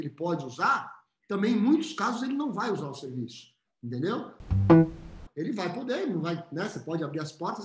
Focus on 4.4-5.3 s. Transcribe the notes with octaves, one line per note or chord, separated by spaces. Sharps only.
G2
E3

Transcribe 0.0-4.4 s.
ele pode usar, também em muitos casos ele não vai usar o serviço. Entendeu?